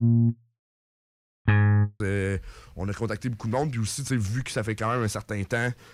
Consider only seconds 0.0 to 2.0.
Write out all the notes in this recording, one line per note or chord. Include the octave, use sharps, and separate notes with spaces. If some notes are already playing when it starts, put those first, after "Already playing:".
Already playing: A#2
G#2